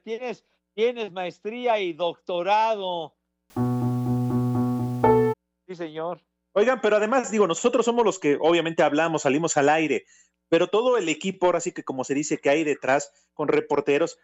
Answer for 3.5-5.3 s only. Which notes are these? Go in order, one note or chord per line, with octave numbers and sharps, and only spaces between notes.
B2
B2
B2
B2
B2
B2
B2 A4